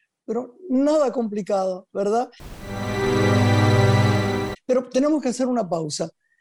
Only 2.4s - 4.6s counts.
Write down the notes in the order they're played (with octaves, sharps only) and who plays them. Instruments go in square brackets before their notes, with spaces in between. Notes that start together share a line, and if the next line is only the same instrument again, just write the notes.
[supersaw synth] G#2 B2 G3 G4 B6